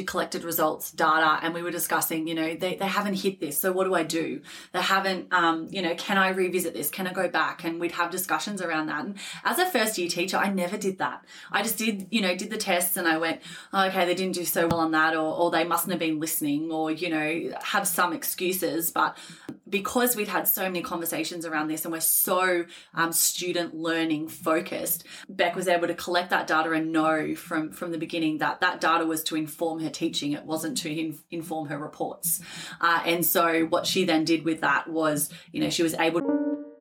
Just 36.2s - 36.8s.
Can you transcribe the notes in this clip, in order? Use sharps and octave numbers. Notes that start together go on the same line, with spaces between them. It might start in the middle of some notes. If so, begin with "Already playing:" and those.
C#4 D4 A#4